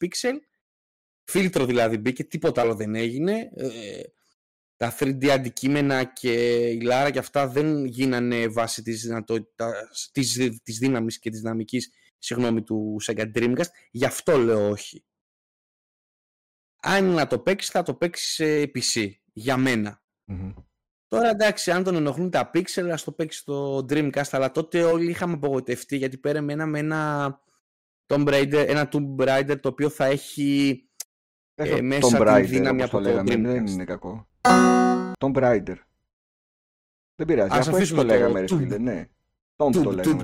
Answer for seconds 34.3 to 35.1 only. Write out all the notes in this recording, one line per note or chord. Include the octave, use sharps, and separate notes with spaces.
F#3 B3